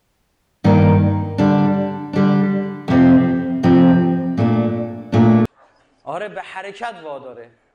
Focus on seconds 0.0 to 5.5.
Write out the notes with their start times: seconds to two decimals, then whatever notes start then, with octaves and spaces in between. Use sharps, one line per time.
0.64 G2 D#3 A#3 D#4
1.38 D3 G3 D4
2.13 D3 G3 D4
2.88 F2 C3 F3 C4
3.63 F2 C3 F3 C4
4.38 A#2 A3 D4
5.12 A#2 A3 D4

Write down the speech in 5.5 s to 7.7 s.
آره به حرکت واداره.